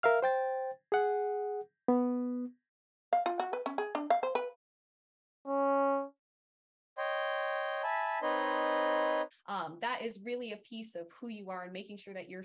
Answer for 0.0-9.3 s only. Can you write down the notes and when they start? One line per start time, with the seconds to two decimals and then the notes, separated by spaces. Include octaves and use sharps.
0.03 A#4 E5 F5 F6
0.22 C5 G5 A6
0.92 G#4 F#5
1.88 B3
3.13 F5
3.26 F4
3.40 F#4
3.53 B4
3.66 C#4
3.78 G#4
3.95 D4
4.10 F5
4.23 C5
4.35 B4
5.47 C#4
6.98 C#5 D#5 G5 C6
7.83 E5 G#5 A5 B5
8.22 C4 D#4 B4 C#5 D#5 C6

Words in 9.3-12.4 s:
um, that is really a piece of who you are and making sure that you're